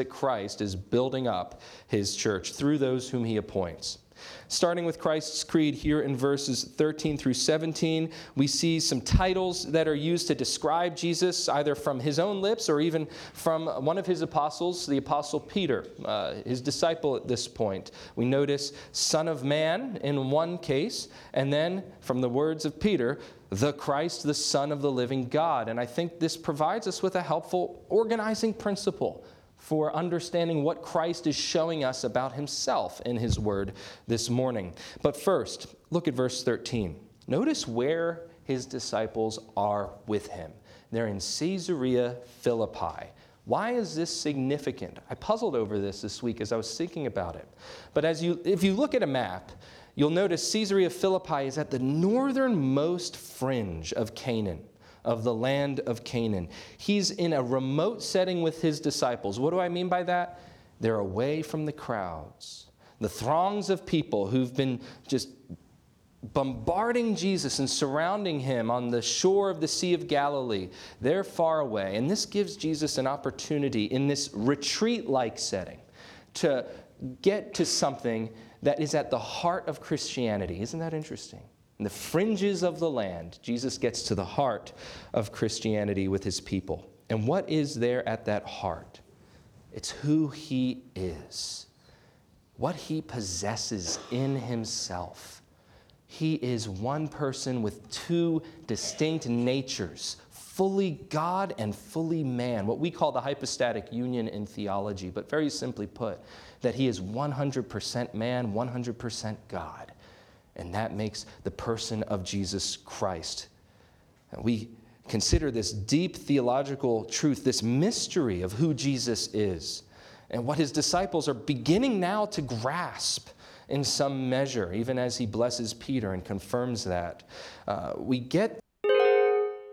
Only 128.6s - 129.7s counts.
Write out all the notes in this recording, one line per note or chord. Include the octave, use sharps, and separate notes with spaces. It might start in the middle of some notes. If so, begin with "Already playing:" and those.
G#4
C5
A#4
F#5
G#4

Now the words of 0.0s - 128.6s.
that Christ is building up his church through those whom he appoints. Starting with Christ's Creed here in verses 13 through 17, we see some titles that are used to describe Jesus, either from his own lips or even from one of his apostles, the Apostle Peter, uh, his disciple at this point. We notice Son of Man in one case, and then from the words of Peter, the Christ, the Son of the living God. And I think this provides us with a helpful organizing principle for understanding what Christ is showing us about himself in his word this morning. But first, look at verse 13. Notice where his disciples are with him. They're in Caesarea Philippi. Why is this significant? I puzzled over this this week as I was thinking about it. But as you, if you look at a map, you'll notice Caesarea Philippi is at the northernmost fringe of Canaan of the land of Canaan. He's in a remote setting with his disciples. What do I mean by that? They're away from the crowds, the throngs of people who've been just bombarding Jesus and surrounding him on the shore of the Sea of Galilee. They're far away. And this gives Jesus an opportunity in this retreat like setting to get to something that is at the heart of Christianity. Isn't that interesting? In the fringes of the land, Jesus gets to the heart of Christianity with his people. And what is there at that heart? It's who he is. what he possesses in himself. He is one person with two distinct natures, fully God and fully man, what we call the hypostatic union in theology, but very simply put, that he is 100% man, 100% God. And that makes the person of Jesus Christ. And we consider this deep theological truth, this mystery of who Jesus is, and what his disciples are beginning now to grasp in some measure, even as he blesses Peter and confirms that. Uh, we get